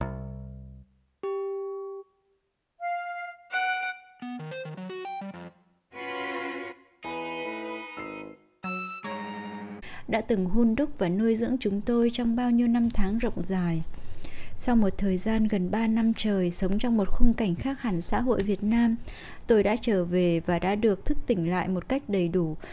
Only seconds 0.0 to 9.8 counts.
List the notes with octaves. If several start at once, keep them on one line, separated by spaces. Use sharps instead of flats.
C2
G4
F5
F#5 F#6 D7
B3
D#3
C5
D#3
F#3
F#4
G5
G3
F2
C#4 F4 F#4 B4
E2 D#4 B4 G#5 B5
A2
G#1 E6 C7
F#3 E6
G2 G#3 C#5 A#5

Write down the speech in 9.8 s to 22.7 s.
đã từng hun đúc và nuôi dưỡng chúng tôi trong bao nhiêu năm tháng rộng dài. Sau một thời gian gần 3 năm trời sống trong một khung cảnh khác hẳn xã hội Việt Nam, tôi đã trở về và đã được thức tỉnh lại một cách đầy đủ